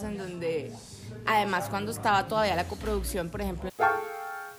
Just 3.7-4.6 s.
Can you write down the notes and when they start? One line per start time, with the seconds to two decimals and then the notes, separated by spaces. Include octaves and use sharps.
3.79 G#4 A4 F5 G5 A5 C#6